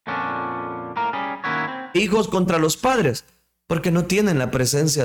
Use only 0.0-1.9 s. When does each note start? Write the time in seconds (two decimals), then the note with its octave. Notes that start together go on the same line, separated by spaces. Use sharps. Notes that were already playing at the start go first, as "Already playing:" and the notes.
0.07 F2 A#2 D3 C#4 D4
0.96 A2 A#3 A#4
1.13 G3 C#4 G#4
1.44 D#3 A#3 C#4 E4 F#4 C#5
1.68 C4